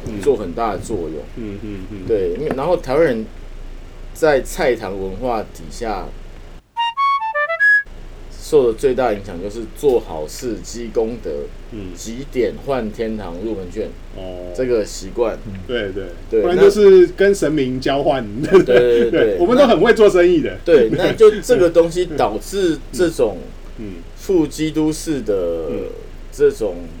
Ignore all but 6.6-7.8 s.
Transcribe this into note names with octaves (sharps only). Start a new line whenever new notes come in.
A#5
C#6
A5
D5
E5
G#6